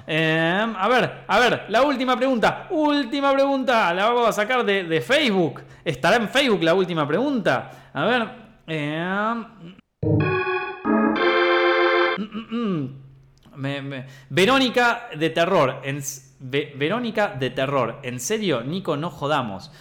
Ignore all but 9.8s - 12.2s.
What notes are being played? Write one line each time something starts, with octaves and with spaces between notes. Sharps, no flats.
G#2 D3 D#3
F#4 G#5
A3 C#4 D#4 G#4
F4 A4 C5 G5 C6 D6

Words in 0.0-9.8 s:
Eh, a ver, a ver, la última pregunta. Última pregunta. La vamos a sacar de, de Facebook. ¿Estará en Facebook la última pregunta? A ver.